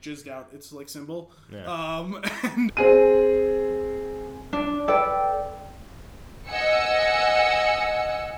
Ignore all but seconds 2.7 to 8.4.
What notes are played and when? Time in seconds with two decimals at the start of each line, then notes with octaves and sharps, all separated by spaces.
2.77 C4 G#4 D#7
4.53 D4
4.88 A4 B4 D5 G5
6.50 D#5 F#5 G#5 E6 C#7